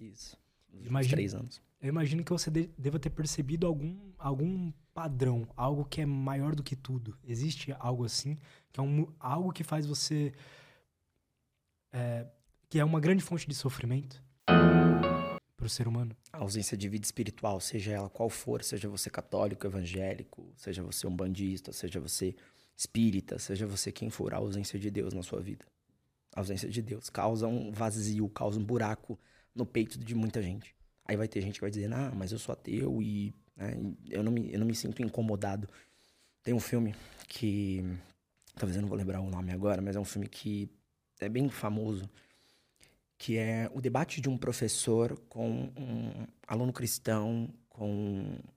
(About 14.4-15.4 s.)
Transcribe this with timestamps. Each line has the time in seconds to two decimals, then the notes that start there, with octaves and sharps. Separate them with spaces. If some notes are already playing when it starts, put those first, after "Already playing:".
14.48 E2 F3 A3 D#5 F#5
15.03 C#5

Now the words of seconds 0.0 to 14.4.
Isso. Mais três anos. Eu imagino que você de- deva ter percebido algum, algum padrão, algo que é maior do que tudo. Existe algo assim, que é um, algo que faz você. é, que é uma grande fonte de sofrimento